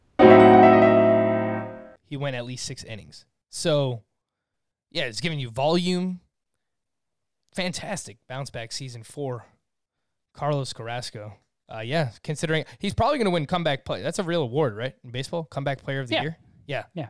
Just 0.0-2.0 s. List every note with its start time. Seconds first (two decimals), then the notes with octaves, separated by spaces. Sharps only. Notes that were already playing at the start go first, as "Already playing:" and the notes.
0.19 A2 F#3 C4 D#4 F#5
0.30 E5
0.40 F#5
0.53 F#5
0.63 E5
0.73 D#5
0.82 E5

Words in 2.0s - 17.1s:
he went at least six innings. So, yeah, it's giving you volume. Fantastic bounce back season for Carlos Carrasco. Uh, yeah, considering he's probably going to win comeback play. That's a real award, right? In baseball, comeback player of the Yeah. year. Yeah, Yeah.